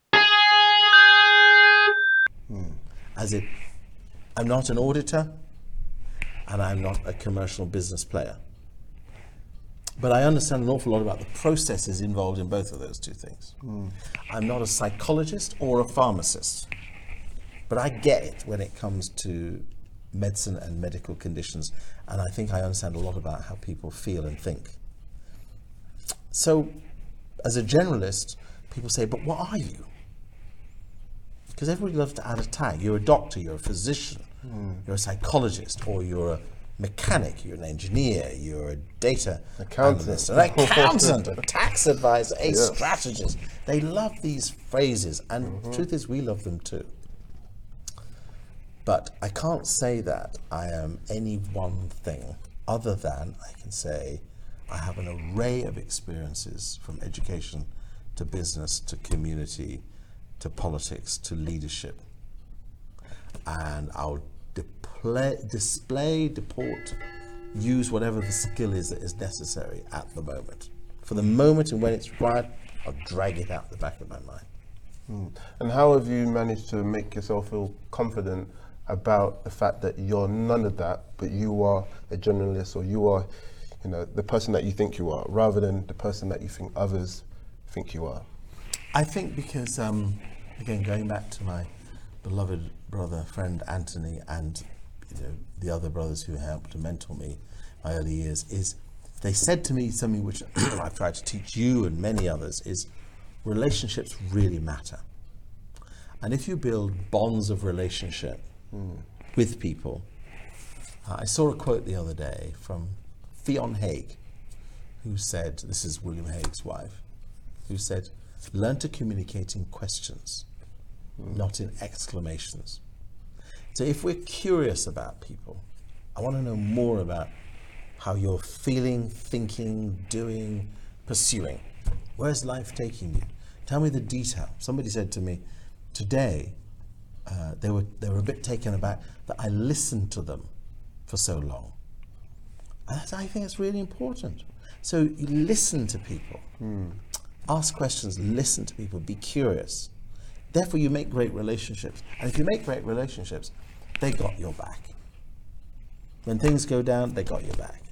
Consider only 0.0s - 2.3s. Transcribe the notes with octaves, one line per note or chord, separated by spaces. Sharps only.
G#4
G6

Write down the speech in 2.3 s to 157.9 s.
Hmm. As if I'm not an auditor, and I'm not a commercial business player. But I understand an awful lot about the processes involved in both of those two things. Mm. I'm not a psychologist or a pharmacist, but I get it when it comes to medicine and medical conditions, and I think I understand a lot about how people feel and think. So, as a generalist, people say, But what are you? Because everybody loves to add a tag. You're a doctor, you're a physician, mm. you're a psychologist, or you're a mechanic, you're an engineer, you're a data accountant, analyst, an accountant, a tax advisor, a yes. strategist. They love these phrases, and mm-hmm. the truth is, we love them too. But I can't say that I am any one thing other than I can say I have an array of experiences from education to business to community to politics to leadership. And I'll display, display, deport, use whatever the skill is that is necessary at the moment. For the moment and when it's required, I'll drag it out the back of my mind. Hmm. And how have you managed to make yourself feel confident about the fact that you're none of that, but you are a journalist or you are, you know, the person that you think you are, rather than the person that you think others think you are? I think because, um, again, going back to my beloved brother, friend Anthony, and you know, the other brothers who helped to mentor me my early years, is they said to me something which I've tried to teach you and many others is relationships really matter. And if you build bonds of relationship with people, uh, I saw a quote the other day from Ffion Hague, who said, this is William Hague's wife, who said, learn to communicate in questions, not in exclamations. So if we're curious about people, I want to know more about how you're feeling, thinking, doing, pursuing. Where's life taking you? Tell me the detail. Somebody said to me today, uh, they were they were a bit taken aback that I listened to them for so long. And that's, I think it's really important. So you listen to people, ask questions, listen to people, be curious. Therefore, you make great relationships. And if you make great relationships, they got your back. When things go down, they got your back.